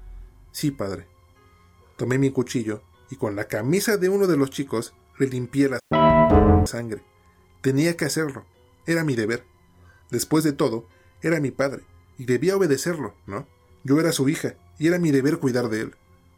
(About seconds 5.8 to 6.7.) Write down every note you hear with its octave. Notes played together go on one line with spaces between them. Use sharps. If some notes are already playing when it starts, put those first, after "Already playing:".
D#2 E5 B5
D3
F1 E2 G#2 D3